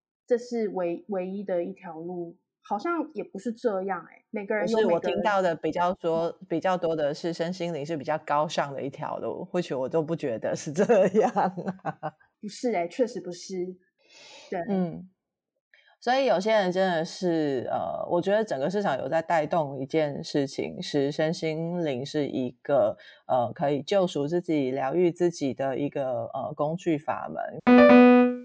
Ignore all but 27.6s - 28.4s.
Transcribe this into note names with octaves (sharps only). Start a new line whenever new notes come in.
B3
D5
B3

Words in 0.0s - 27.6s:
这是唯唯一的一条路，好像也不是这样哎、欸。每个人有每个人，是我听到的比较说比较多的是身心灵是比较高尚的一条路，或许我都不觉得是这样啊。不是哎、欸，确实不是。对，嗯，所以有些人真的是，呃，我觉得整个市场有在带动一件事情，是身心灵是一个，呃，可以救赎自己、疗愈自己的一个，呃，工具法门。